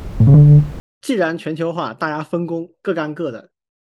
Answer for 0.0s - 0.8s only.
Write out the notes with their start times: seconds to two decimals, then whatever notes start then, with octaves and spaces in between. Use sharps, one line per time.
0.20 A2
0.27 C#3
0.34 D3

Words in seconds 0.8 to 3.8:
既然全球化，大家分工，各干各的，